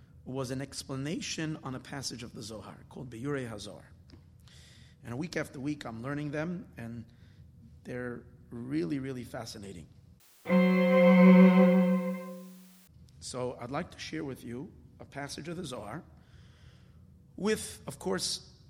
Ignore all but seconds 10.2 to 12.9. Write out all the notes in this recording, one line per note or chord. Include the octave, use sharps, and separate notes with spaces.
F#3 C5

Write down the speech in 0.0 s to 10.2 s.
was an explanation on a passage of the Zohar called Biure HaZohar. And week after week, I'm learning them, and they're really, really fascinating.